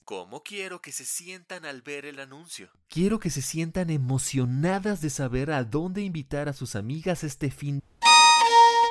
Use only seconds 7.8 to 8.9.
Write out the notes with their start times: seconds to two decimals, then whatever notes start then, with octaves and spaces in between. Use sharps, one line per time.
8.02 A#5 D#6
8.42 A#4 A#5